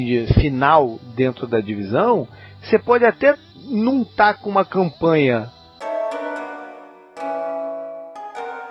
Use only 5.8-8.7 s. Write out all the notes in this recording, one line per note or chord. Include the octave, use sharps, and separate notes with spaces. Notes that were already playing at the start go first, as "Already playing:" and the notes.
D#4 A4 C#5 E5
D4 A#4 B4
F#3 A#3
E3 C#4
G#4
C4 A#4 F#5